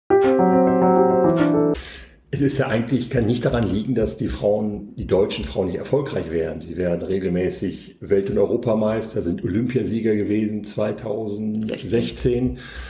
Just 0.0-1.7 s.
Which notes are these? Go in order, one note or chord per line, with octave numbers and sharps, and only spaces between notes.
G4
C4
F#3
C4
C5
F#3
G4
C5
E3
D4
A4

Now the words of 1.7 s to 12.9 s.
Es ist ja eigentlich, kann nicht daran liegen, dass die Frauen, die deutschen Frauen nicht erfolgreich wären. Sie wären regelmäßig Welt- und Europameister, sind Olympiasieger gewesen 2016. 16.